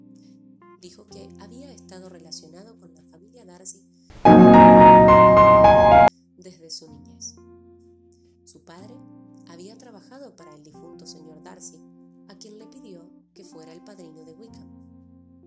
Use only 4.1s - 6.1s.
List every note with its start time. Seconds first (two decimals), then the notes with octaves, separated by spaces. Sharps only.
4.25 A#2 F#3 C4 D#4 G#5
4.54 A#5
4.80 A#5
5.08 C6
5.37 C6
5.64 G#5
5.91 F5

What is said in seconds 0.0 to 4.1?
Dijo que había estado relacionado con la familia Darcy